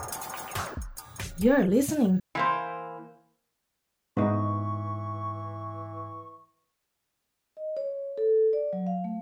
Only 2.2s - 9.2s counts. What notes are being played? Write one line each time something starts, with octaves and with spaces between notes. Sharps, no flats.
E3 A#3 C5
G#2 E3 B3 D#4 C#6
D#5
C#5
A4
D5
F#3
F5
A3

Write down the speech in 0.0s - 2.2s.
You're listening